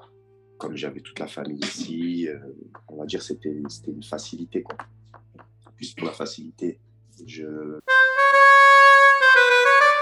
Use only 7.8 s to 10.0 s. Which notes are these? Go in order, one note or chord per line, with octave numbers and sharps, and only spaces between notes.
C5
C#5
C#5
C5
B4
B4
C#5
D5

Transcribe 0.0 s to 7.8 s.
Comme j'avais toute la famille ici, on va dire c'était une facilité. Quoi pour la facilité.